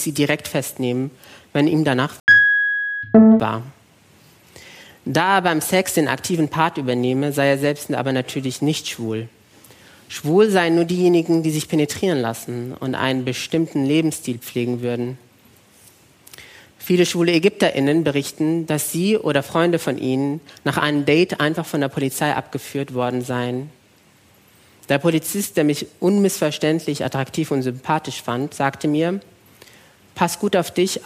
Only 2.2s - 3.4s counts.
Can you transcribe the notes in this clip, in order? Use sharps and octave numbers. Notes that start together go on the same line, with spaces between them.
G#6
A3